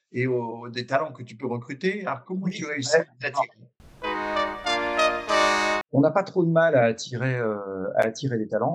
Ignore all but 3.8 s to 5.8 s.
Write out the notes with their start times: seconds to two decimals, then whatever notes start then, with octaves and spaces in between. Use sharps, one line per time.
4.03 G#3 D#4 F#4 B4
4.35 D5
4.65 A#3 D4 F4 F5
4.97 D#5
5.28 G#3 D#4 F#4 D5